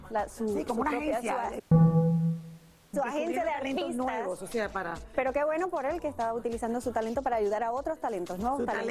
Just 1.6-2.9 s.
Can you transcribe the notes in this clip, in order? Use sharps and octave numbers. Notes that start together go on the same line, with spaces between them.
E3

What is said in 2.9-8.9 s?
su, agencia de talentos artistas. nuevos, o sea, para Pero qué bueno por él que está utilizando su talento para ayudar a otros talentos, nuevos su talentos.